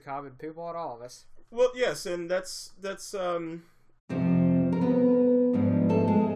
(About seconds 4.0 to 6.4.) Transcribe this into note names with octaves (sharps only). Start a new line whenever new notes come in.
F2 C3 F3 C4 C5
A#4
B3 B4
G#2 F3 G#3 B3 D4
A3 A4
G#3 G#4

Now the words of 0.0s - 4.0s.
come and poop on all of us. Well, yes, and that's that's um,